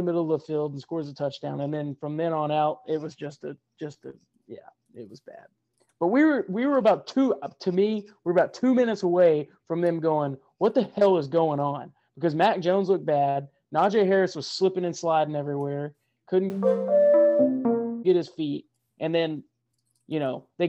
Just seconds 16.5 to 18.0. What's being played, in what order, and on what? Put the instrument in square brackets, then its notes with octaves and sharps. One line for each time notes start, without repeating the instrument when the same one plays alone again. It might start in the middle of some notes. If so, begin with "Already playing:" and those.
Already playing: [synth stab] G3
[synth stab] A#3 [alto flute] C5
[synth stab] A#3 [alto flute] D5
[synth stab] E4
C3
A#3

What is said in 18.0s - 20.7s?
get his feet, and then you know they